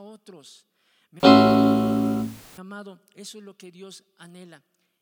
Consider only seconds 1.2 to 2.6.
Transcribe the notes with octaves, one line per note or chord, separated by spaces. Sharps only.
A1 C#4 F#4 D#5 E5 C6